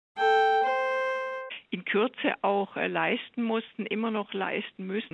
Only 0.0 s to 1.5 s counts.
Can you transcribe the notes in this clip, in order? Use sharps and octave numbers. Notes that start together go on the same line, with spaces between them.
A4 G5
C5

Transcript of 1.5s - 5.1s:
in Kürze auch äh, leisten mussten, immer noch leisten müssen.